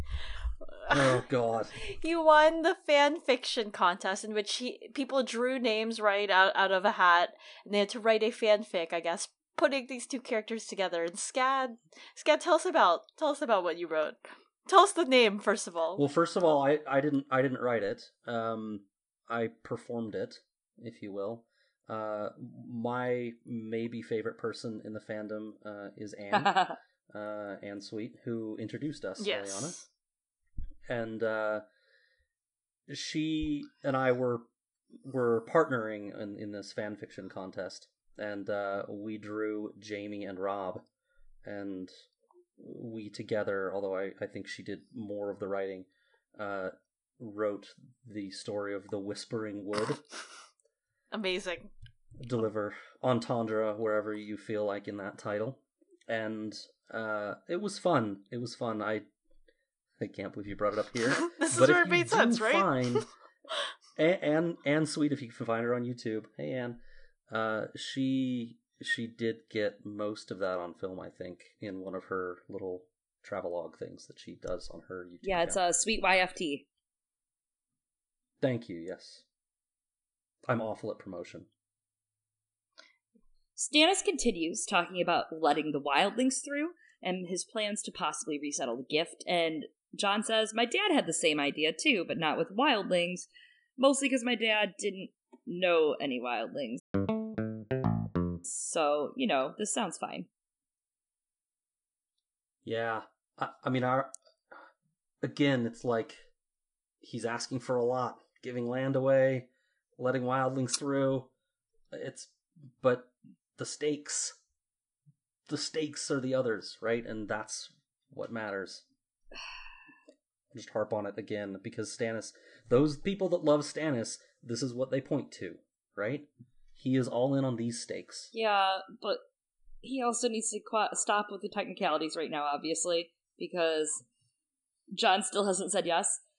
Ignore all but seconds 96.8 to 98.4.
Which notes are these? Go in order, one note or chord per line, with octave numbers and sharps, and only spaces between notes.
G2
A3
A2
C3
A1
F2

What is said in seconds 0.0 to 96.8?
Oh god. he won the fan fiction contest in which he people drew names right out, out of a hat and they had to write a fanfic, I guess, putting these two characters together. And Scad, Scad, tell us about tell us about what you wrote. Tell us the name first of all. Well, first of all, I, I didn't I didn't write it. Um, I performed it, if you will. Uh, my maybe favorite person in the fandom uh, is Anne, uh, Anne Sweet, who introduced us, yes. And uh, she and I were were partnering in, in this fan fiction contest, and uh, we drew Jaime and Robb, and we together, although I, I think she did more of the writing, uh, wrote the story of the Whispering Wood. Amazing. Deliver entendre wherever you feel like in that title, and uh, it was fun. It was fun. I I can't believe you brought it up here. this but is where if it you made sense, right? Find Anne, Anne Sweet, if you can find her on YouTube. Hey Anne, uh, she she did get most of that on film, I think, in one of her little travelogue things that she does on her YouTube. yeah, it's account. a sweet YFT. Thank you. Yes, I'm awful at promotion. Stannis continues talking about letting the wildlings through and his plans to possibly resettle the gift. And Jon says, My dad had the same idea too, but not with wildlings, mostly because my dad didn't know any wildlings.